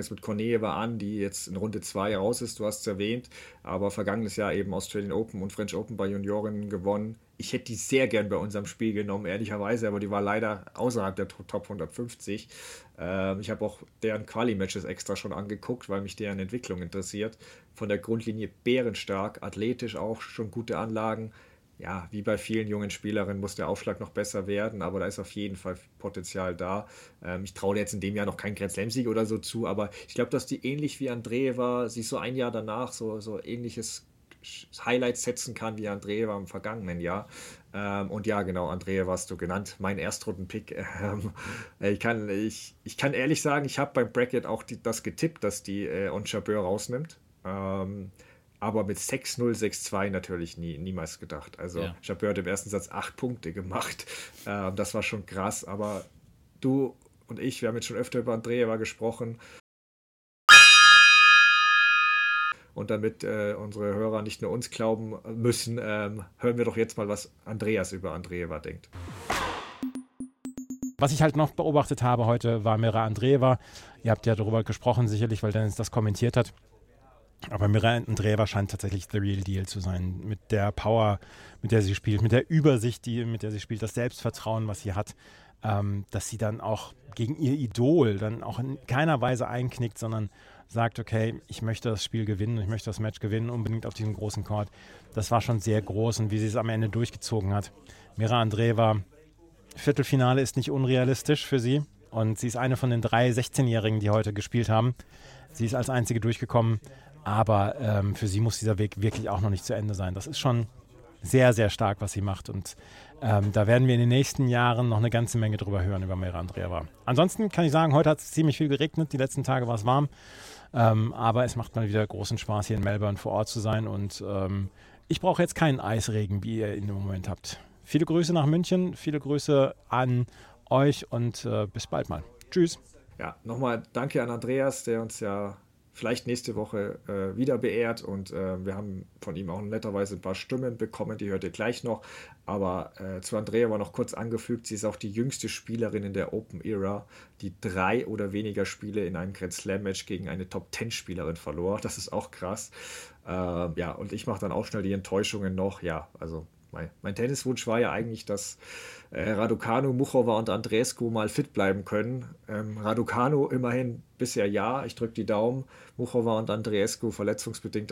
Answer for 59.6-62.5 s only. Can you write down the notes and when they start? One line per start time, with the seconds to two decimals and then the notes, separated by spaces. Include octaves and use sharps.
60.49 D#6 F6 G#6 A6 D#7